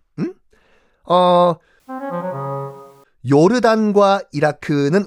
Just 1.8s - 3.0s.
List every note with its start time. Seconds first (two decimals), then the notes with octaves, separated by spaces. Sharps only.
1.89 C4
2.00 C#4
2.11 F3
2.22 F#3
2.33 C#3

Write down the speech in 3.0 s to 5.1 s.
요르단과 이라크는